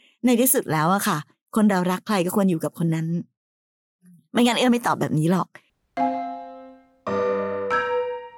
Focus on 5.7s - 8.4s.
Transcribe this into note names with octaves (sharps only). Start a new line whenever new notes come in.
C4 F5 G#5
G2 B4 D#5 D6
A#5 E6 G6 G#6 D7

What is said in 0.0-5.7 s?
ในที่สุดแล้วอะค่ะคนเรารักใครก็ควรอยู่กับคนนั้นไม่งั้นเอื้อไม่ตอบแบบนี้หรอก